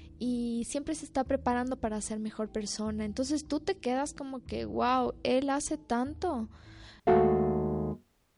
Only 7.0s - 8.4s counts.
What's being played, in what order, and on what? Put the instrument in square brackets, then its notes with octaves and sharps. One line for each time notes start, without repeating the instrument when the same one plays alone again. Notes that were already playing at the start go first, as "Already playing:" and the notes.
[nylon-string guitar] D#2 G#3 A3 F#4 A4 F5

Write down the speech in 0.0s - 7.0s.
y siempre se está preparando para ser mejor persona. Entonces tú te quedas como que, wow, él hace tanto